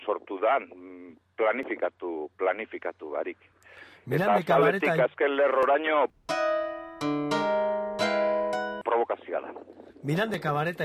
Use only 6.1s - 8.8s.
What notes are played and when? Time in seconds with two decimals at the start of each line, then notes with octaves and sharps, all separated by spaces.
6.29 E4 D#5 F#5
7.01 D3
7.31 G#3 G4 A#4
7.99 G#3 E4 B4 F5 G5
8.53 F#5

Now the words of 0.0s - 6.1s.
sortu da, planifikatu, planifikatu barik. Mirande Kabareta... azken lerroraino